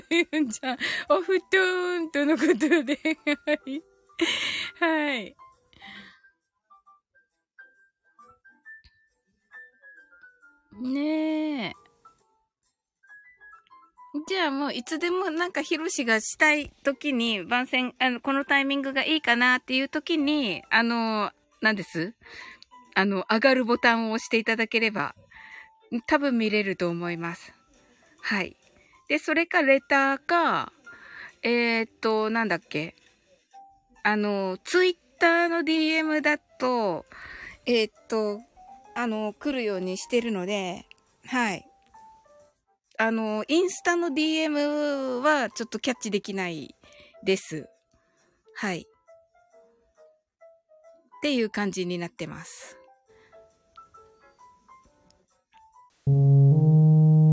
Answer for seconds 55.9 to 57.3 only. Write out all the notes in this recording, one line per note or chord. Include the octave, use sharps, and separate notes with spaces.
C#3
D#3